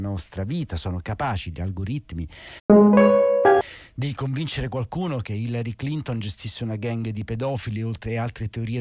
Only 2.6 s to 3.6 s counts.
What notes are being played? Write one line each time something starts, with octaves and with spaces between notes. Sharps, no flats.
G#3
B4 C#5
G4 F5 G#5 G#6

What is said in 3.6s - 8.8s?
di convincere qualcuno che Hillary Clinton gestisse una gang di pedofili oltre a altre teorie